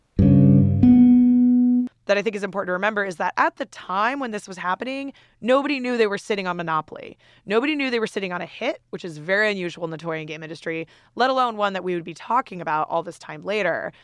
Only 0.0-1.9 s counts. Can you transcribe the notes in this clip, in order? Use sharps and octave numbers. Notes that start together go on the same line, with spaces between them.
G2 C#3
B3